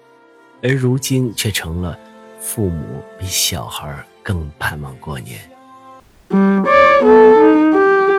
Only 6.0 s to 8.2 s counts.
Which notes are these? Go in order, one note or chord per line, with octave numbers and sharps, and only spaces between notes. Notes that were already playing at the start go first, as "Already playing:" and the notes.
G3
C#5 D5
B3 A4
D#4
G4